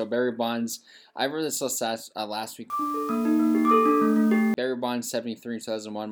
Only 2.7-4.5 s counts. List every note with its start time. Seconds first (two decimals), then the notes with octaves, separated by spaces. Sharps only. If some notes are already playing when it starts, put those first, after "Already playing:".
Already playing: D6
2.79 D4
2.94 A4
3.09 A#3 D#6
3.25 D#4
3.40 A#3
3.55 G4
3.65 D6
3.70 A4 D#6
3.86 D4
4.01 A3
4.16 A3
4.31 G4